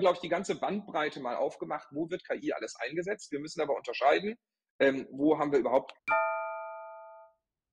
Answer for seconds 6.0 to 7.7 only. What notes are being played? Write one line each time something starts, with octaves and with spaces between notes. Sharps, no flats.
E5 A5 D#6 F6 D7